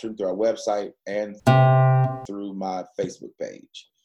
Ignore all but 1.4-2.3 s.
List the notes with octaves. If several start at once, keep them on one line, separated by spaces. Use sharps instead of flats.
C3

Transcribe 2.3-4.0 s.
through my Facebook page